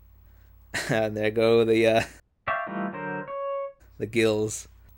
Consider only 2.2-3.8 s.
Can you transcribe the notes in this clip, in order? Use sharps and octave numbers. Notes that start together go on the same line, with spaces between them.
D5 E5 F5 G5 C#6
E3 G3 A3 D#4 F4
D3 F#3 A#4 C5
C#5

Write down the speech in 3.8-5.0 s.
the gills,